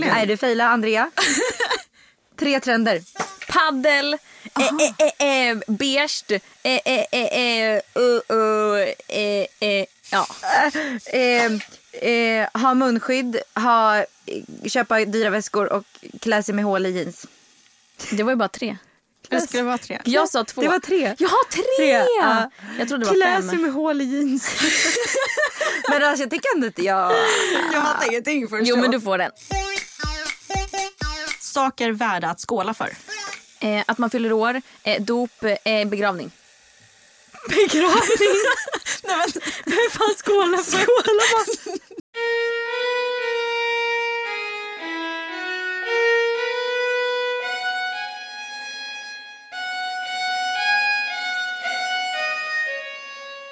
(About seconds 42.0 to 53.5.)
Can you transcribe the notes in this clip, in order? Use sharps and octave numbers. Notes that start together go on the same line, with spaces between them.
A#4
B4
A#4
G#4
E4
F#4
A#4
B4
F#5
G#5
F#5
F#5
G#5
F#5
F#5
D#5
C#5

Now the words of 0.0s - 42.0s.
Nej du failar Andrea. tre trender. Paddel, beige, ja. Ha munskydd, ha, köpa dyra väskor och klä sig med hål i jeans. Det var ju bara tre. Det skulle vara tre. Jag sa två. Det var tre. Jaha, tre! Tre, ja. Jag trodde det var Klä fem. sig med hål i jeans. men alltså jag tycker ändå att jag... Jag fattar ingenting först. Jo men du får den. Saker värda att skåla för. Eh, att man fyller år, eh, dop, eh, begravning. Begravning? Nej men vem fan skålar för? Skålar man?